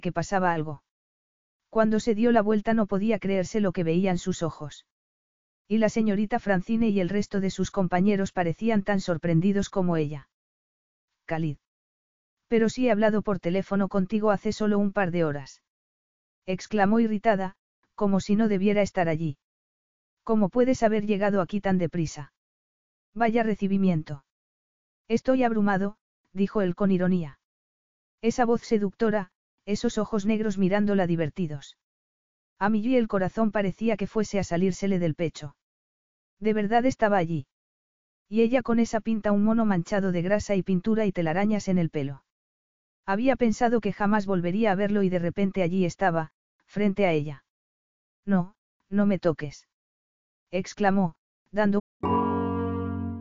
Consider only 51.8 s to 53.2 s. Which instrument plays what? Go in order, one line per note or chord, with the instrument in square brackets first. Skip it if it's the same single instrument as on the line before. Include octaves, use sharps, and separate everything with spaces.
[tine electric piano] F#2 [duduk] A#3 [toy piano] G#4 B5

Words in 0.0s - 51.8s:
que pasaba algo. Cuando se dio la vuelta no podía creerse lo que veían sus ojos. Y la señorita Francine y el resto de sus compañeros parecían tan sorprendidos como ella. Calid. Pero sí he hablado por teléfono contigo hace solo un par de horas. Exclamó irritada, como si no debiera estar allí. ¿Cómo puedes haber llegado aquí tan deprisa? Vaya recibimiento. Estoy abrumado, dijo él con ironía. Esa voz seductora, esos ojos negros mirándola divertidos. A Millie el corazón parecía que fuese a salírsele del pecho. De verdad estaba allí. Y ella con esa pinta un mono manchado de grasa y pintura y telarañas en el pelo. Había pensado que jamás volvería a verlo y de repente allí estaba, frente a ella. No, no me toques. exclamó, dando